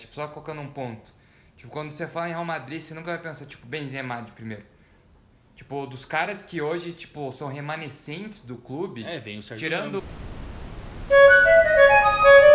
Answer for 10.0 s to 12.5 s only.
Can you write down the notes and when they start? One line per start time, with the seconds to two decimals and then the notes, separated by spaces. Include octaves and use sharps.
11.10 C#5
11.29 F#6
11.45 E5
11.64 D#5
11.76 C#5
11.89 G#5
12.03 D#6
12.24 C#5
12.41 D5